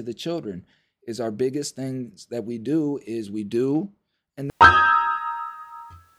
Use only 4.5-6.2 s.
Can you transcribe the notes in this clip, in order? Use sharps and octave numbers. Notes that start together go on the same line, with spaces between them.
A#5 D#6 E6 G6 G#6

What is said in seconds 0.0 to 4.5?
the children. Is our biggest things that we do is we do and